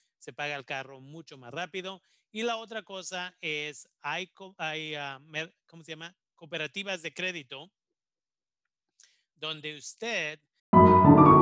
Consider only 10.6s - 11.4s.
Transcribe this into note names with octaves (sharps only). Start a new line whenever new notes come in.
F#2 B5
D3 A5
D6
C#6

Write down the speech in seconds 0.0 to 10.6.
Se paga el carro mucho más rápido. Y la otra cosa es, hay, hay ah, ¿cómo se llama? Cooperativas de crédito donde usted